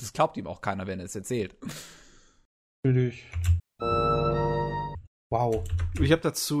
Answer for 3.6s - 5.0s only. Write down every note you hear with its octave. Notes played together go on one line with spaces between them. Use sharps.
G1 E2 A#2 E6
A#5